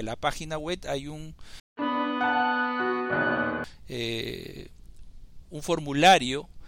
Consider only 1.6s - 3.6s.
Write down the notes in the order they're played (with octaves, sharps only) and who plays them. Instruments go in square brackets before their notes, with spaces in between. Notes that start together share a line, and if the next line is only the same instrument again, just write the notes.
[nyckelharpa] B3 [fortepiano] D4 [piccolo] B5
[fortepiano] F#5 A5 [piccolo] F#6
[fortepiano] F#4
[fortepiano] A#1 D#2 [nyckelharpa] B3 [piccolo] F#6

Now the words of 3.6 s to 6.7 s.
eh, un formulario